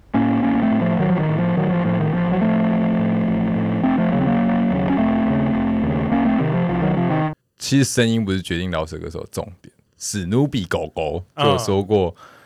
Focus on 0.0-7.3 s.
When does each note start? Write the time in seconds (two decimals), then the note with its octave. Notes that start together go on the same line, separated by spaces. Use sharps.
0.14 A2 A#3 C#4
0.43 A1 A#3 C#4
0.55 A#3
0.62 A3 C4
0.71 A2
0.81 F3 A3
0.99 A1 D#3 F#3
1.10 F3
1.19 D#3
1.29 A2
1.39 F3
1.57 A1 D#3 F#3
1.71 F3
1.85 A2 F3
2.00 D#3
2.13 A1 F3
2.32 F#3
2.42 A2 F3 A3
2.70 A1
2.99 A2
3.28 A1
3.55 A2
3.83 F1 A3 C4
3.98 F3 A3
4.12 D#2 C#3 F#3 A#3
4.21 C4
4.27 F#3 A#3
4.40 F1
4.70 D#2 C#3
4.90 C#4
4.97 F1 A3 C4
5.26 D#2 C#3
5.55 F1
5.82 D#2 C#3
6.11 C2 A#3 C#4
6.25 A3 C4
6.39 C3 D#3
6.54 F3
6.68 C2 F3
6.82 D#3 F#3
6.97 C3 F3
7.10 D#3